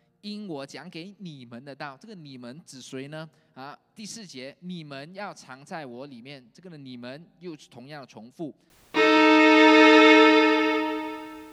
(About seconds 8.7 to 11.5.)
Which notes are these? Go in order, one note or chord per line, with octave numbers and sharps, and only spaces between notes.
D#4 A4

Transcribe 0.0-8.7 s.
因我讲给你们的道，这个你们指谁呢？啊，第四节你们要藏在我里面，这个呢，你们又是同样的重复。